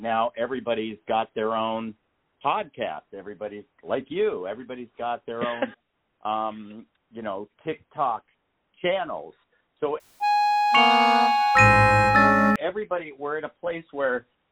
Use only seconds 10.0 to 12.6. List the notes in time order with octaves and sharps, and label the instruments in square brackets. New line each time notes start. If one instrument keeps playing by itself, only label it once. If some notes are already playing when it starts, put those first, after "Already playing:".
[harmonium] G#5
[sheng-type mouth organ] A#3 B3 [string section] F#5 [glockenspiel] C#6 C#7 F7
[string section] A1 G#2 [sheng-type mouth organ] C5 [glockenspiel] E6 A#6 D#7
[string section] G#3 [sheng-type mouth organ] C#4 D4 [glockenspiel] E6 A6